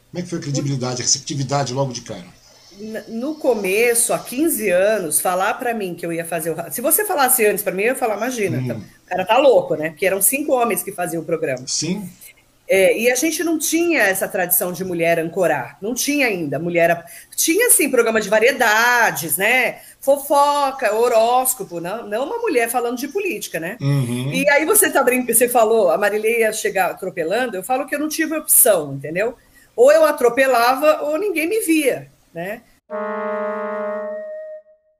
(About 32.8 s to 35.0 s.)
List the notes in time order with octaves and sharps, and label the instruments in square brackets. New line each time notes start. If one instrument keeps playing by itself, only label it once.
[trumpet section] G#3 A3 [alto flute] D#5